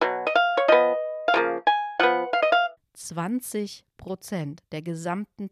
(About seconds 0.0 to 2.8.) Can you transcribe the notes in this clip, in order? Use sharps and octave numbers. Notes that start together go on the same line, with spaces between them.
B2 F#3
D#5
F5
C#5
F3 B3 D#5
F5
C#3 F3 A#3
G#5
F3 B3 F#5
F5
D#5
F5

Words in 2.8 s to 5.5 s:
20 Prozent der gesamten